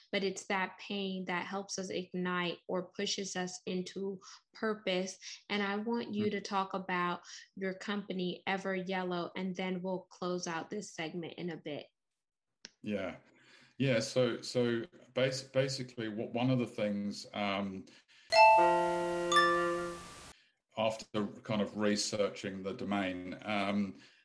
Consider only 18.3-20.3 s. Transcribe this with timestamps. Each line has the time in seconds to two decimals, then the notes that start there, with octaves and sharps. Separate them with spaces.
18.32 E5 F5 A5
18.58 F3
19.32 D6 A6